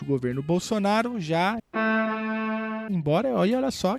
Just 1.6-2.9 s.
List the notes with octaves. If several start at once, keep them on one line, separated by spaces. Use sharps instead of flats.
A3
A3